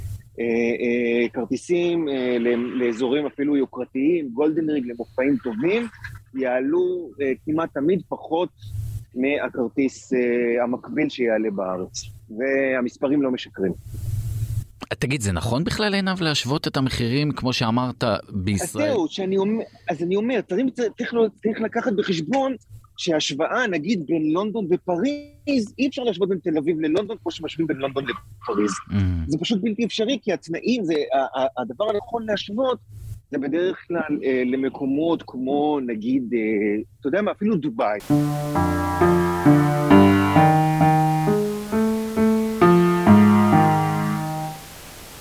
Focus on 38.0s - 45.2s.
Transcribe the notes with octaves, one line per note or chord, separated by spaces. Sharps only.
D3
F2
F3
D3
G2
D#3
D#3
G#3
A3
A3
F3
G#2
D#3